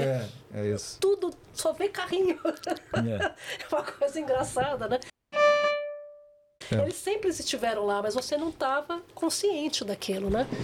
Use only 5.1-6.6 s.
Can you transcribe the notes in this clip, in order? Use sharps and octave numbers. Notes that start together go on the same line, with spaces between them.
D5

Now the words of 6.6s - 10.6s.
Eles sempre estiveram lá, mas você não estava consciente daquilo, né?